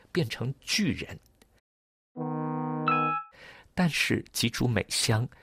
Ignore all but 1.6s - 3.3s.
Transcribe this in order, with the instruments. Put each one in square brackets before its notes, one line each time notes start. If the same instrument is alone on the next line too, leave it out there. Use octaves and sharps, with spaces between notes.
[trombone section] D#3 B3
[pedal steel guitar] G#5 E6